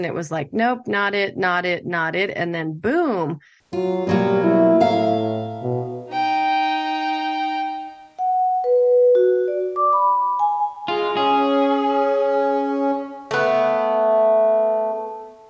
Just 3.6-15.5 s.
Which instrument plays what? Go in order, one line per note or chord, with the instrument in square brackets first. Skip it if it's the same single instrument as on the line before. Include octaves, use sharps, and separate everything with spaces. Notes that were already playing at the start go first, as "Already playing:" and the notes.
[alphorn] F#3 [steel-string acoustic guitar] F4
[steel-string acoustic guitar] B2 F#3 A#3 [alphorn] G3
[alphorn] E4
[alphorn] A2 [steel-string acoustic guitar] E5 F5 A#5
[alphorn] B2
[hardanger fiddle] D#4 G5
[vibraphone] F#5
B4
F#4
D5
D6
B5
G#5
[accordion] G#3 [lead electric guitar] F4
[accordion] C#4 [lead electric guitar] G#4
[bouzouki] A3 B3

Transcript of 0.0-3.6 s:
And it was like, nope, not it, not it, not it. And then boom,